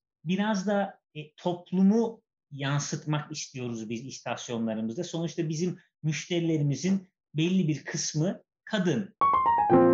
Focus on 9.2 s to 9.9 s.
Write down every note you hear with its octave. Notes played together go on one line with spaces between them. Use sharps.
C#6
C6
A#5
G#5
A#2 F3 C4 G5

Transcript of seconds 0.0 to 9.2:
biraz da e, toplumu yansıtmak istiyoruz biz istasyonlarımızda. Sonuçta bizim müşterilerimizin belli bir kısmı kadın.